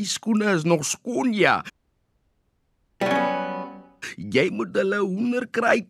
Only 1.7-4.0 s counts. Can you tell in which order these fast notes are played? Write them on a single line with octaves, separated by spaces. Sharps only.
G3 F#3 C#4 B3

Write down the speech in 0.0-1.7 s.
skoene is nog skoon, ja.